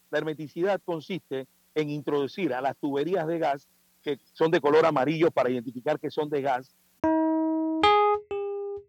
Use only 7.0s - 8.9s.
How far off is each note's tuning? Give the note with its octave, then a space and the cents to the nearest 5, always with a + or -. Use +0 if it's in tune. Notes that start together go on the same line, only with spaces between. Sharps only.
D#4 +40
G#4 +0
G4 +45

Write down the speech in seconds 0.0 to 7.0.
La hermeticidad consiste en introducir a las tuberías de gas, que son de color amarillo para identificar que son de gas,